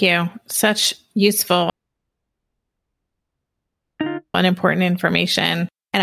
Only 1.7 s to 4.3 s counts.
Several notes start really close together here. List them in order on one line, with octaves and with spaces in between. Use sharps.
D#4 D3 F4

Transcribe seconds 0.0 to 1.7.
you. Such useful